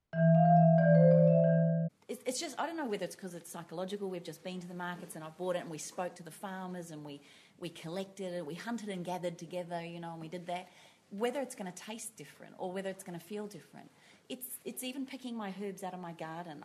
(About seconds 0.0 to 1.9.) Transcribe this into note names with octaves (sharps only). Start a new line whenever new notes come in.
E3 E5
F5
E3
E5
E3 D5
C5
E3 D5
E5
E3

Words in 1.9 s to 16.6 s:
It's it's just I don't know whether it's because it's psychological. We've just been to the markets and I bought it and we spoke to the farmers and we we collected it, we hunted and gathered together, you know, and we did that. Whether it's going to taste different or whether it's going to feel different, it's it's even picking my herbs out of my garden.